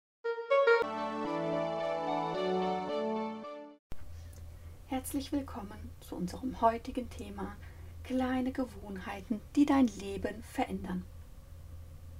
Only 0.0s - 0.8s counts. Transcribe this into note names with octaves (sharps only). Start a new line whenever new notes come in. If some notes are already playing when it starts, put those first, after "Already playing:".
A#4
C#5
A#4